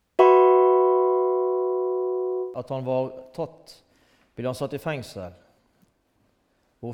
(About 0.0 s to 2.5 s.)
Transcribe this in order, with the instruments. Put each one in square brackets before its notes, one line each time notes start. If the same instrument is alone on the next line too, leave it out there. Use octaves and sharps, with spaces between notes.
[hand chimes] F#4 B4 E5 F#5 B5 C#6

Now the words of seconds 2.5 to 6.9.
at han var tatt, ble han satt i fengsel, hvor